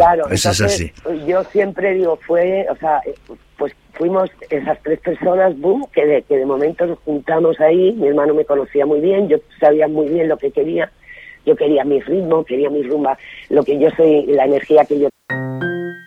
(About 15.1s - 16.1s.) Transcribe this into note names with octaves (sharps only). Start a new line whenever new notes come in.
C3 A#6
F3 G6